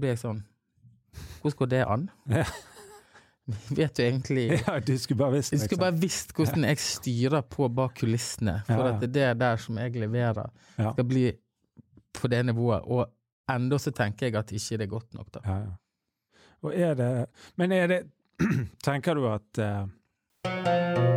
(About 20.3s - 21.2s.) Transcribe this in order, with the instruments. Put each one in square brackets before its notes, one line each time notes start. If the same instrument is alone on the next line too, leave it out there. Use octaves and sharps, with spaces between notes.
[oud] F#3
F3
B2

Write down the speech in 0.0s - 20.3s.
blir jeg sånn Hvordan går det an? Ja. Vet du egentlig Ja, du skulle bare visst Du skulle bare visst hvordan jeg styrer på bak kulissene, for Ja, at det er der som jeg leverer, Ja. skal bli på det nivået. Og enda så tenker jeg at ikke det er godt nok, da. Ja, ja. Og er det Men er det Tenker du at eh,